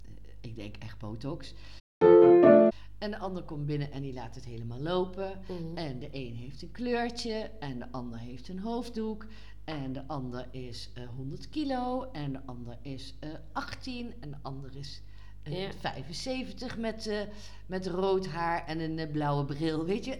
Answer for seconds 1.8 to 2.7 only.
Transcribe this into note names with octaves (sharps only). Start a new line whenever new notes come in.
F3 A4
F4
A3 D4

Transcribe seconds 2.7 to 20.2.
En de ander komt binnen en die laat het helemaal lopen. Mhm. En de een heeft een kleurtje en de ander heeft een hoofddoek. En de ander is eh 100 kilo en de ander is eh 18 en de ander is Ja. 75 met, eh, met rood haar en een eh, blauwe bril, weet je.